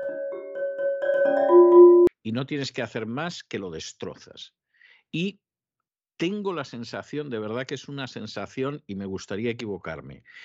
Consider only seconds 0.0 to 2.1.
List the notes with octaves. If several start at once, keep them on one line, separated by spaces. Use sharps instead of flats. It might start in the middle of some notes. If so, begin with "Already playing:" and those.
Already playing: C#5 D#5
D4
G4
C#5
C#5
C#5 D5
C#5
C#4 D5
D5 E5
F4
F4